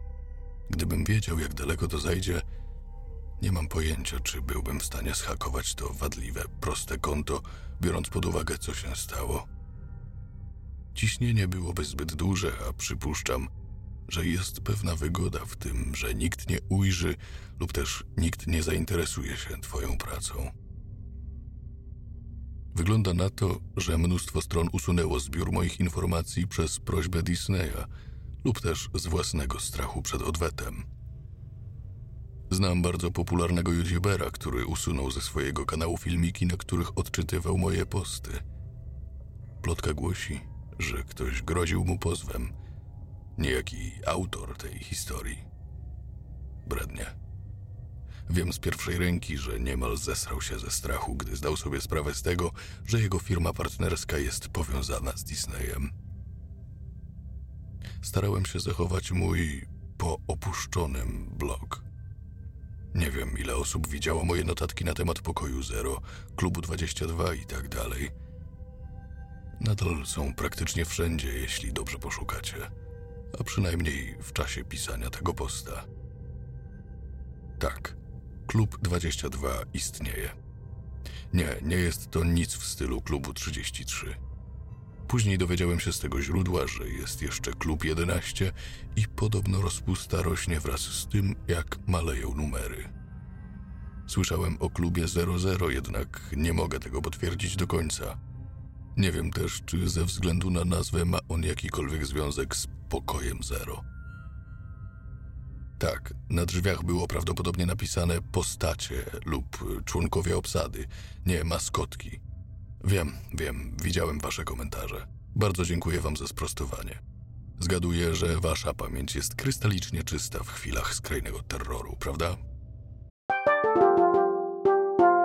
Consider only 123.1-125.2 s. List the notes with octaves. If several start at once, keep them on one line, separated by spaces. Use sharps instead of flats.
G5
D5
A4
F4
G4
F4
G4
G4
F4